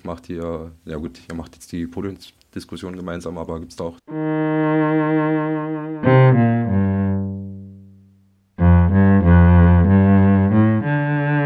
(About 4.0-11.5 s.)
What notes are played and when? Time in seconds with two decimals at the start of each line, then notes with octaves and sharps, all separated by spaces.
4.12 D#3
6.04 C3
6.36 A#2
6.69 G2
8.60 F2
8.92 G2
9.25 F2
9.88 G2
10.53 A2
10.85 D3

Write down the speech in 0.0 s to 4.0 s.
Macht ihr, ja gut, ihr macht jetzt die Podiumsdiskussion gemeinsam, aber gibt es da auch